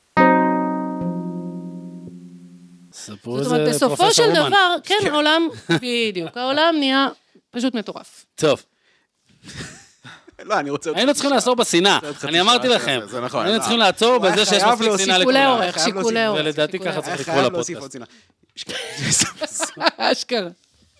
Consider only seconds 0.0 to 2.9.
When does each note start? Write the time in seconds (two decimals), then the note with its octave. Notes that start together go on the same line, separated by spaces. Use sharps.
0.17 F#3 C4 D#4 C5
1.01 F3